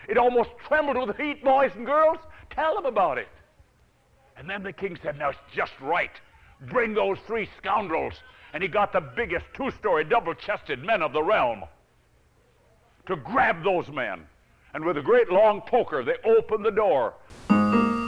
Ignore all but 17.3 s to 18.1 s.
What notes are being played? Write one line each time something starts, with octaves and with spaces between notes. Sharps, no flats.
G#2 D#6
A#3 D6